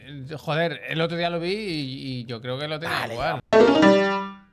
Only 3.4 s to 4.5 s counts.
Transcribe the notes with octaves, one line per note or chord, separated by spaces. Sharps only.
A3
A#3
C#4
D#4
G3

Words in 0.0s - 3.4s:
joder, el otro día lo vi y, y yo creo que lo tenía Vale, igual.